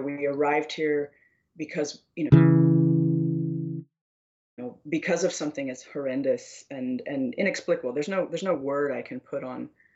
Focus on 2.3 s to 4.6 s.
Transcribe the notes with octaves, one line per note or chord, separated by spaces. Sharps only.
C#3 E3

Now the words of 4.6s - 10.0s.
know because of something as horrendous and and inexplicable there's no there's no word i can put on